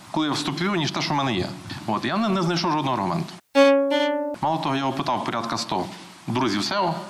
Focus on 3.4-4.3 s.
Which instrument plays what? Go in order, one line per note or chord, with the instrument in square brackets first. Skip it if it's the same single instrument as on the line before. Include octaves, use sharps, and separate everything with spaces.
[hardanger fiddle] C#4
D4